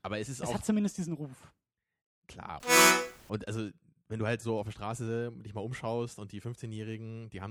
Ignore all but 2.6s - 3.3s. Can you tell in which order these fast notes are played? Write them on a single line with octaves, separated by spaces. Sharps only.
B3 E3 F#3